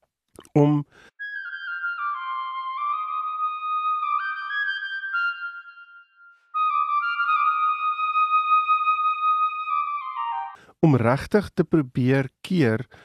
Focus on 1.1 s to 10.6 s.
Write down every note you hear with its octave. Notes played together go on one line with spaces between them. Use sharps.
G#6
G6
F6
G6
F6
F6
D6
C6
D6
D#6
D#6
D#6
D#6
D6
G6
G6
G#6
G6
G6
F6
D#6
D6
D6
F6
F6
D#6
D6
D#6
D6
D6
C6
A#5
G5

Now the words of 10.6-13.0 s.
om regtig te probeer keer